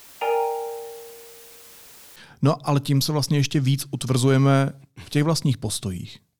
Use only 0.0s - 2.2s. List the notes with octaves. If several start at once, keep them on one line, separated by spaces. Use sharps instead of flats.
A#4 D5 G5 G#5 A#5